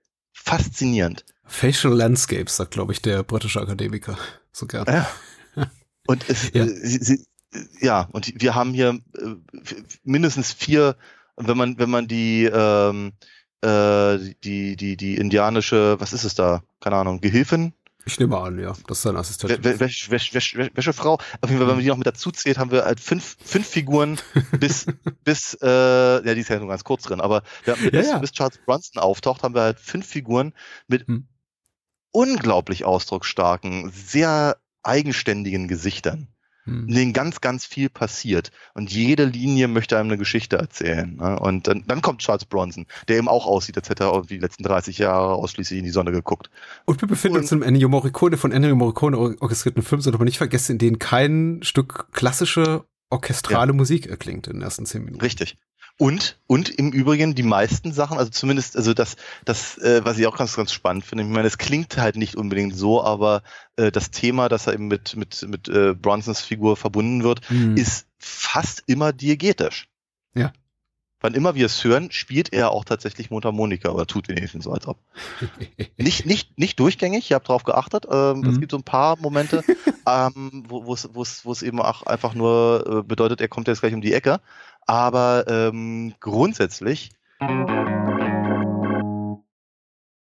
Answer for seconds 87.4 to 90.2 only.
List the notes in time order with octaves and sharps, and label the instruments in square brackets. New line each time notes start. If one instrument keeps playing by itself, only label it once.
[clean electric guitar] C#3
[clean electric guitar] C3 [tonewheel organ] F#3
[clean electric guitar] A2 [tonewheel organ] A3 C#4 F#4 C5
[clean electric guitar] G#2 [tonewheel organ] F#3
[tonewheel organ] A3 C#4 F#4 C5
[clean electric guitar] A2
[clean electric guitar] G#2 [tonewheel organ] F#3
[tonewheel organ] A3 C#4 F#4 C5
F#3
A3 C#4 F#4 C5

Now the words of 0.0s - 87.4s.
faszinierend. Facial Landscapes, sagt, glaube ich, der britische Akademiker so gern. Ja. Und es, ja. Äh, sie, sie, ja, und wir haben hier äh, mindestens vier, wenn man, wenn man die, ähm, äh, die, die, die indianische, was ist es da? Keine Ahnung, Gehilfin ich nehme an, ja. Das ist sein Assistent. Wäsch, Wäsch, Wäsch, Wäschefrau. Auf jeden Fall, wenn man die noch mit dazu zählt, haben wir halt fünf, fünf Figuren bis, bis, äh, ja, die ist ja nur ganz kurz drin, aber ja, bis, ja, bis Charles Bronson auftaucht, haben wir halt fünf Figuren mit hm. unglaublich ausdrucksstarken, sehr eigenständigen Gesichtern. In denen ganz, ganz viel passiert. Und jede Linie möchte einem eine Geschichte erzählen. Ne? Und dann, dann kommt Charles Bronson, der eben auch aussieht, als hätte er die letzten 30 Jahre ausschließlich in die Sonne geguckt. Und wir befinden und, uns im Ennio Morricone von Ennio Morricone orchestrierten Film, sollte man nicht vergessen, in denen kein Stück klassische orchestrale ja. Musik erklingt in den ersten zehn Minuten. Richtig. Und, und im Übrigen die meisten Sachen, also zumindest, also das, das, äh, was ich auch ganz, ganz spannend finde, ich meine, es klingt halt nicht unbedingt so, aber äh, das Thema, das er eben mit, mit, mit äh, Bronsons Figur verbunden wird, mhm. ist fast immer diegetisch. Ja. Wann immer wir es hören, spielt er auch tatsächlich Mundharmonika oder tut wenigstens so, als ob. nicht, nicht, nicht durchgängig, ich habe drauf geachtet. Ähm, mhm. Es gibt so ein paar Momente, ähm, wo es wo es eben auch einfach nur äh, bedeutet, er kommt jetzt gleich um die Ecke. Aber ähm, grundsätzlich